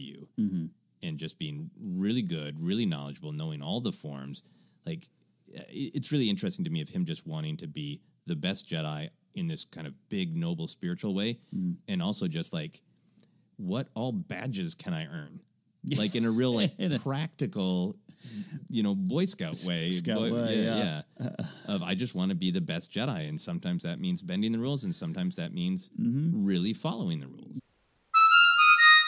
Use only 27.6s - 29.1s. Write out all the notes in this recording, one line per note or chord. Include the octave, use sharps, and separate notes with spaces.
E6
F6
D#6
A#6